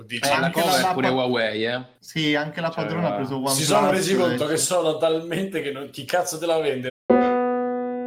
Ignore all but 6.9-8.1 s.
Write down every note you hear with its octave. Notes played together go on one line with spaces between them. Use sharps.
B3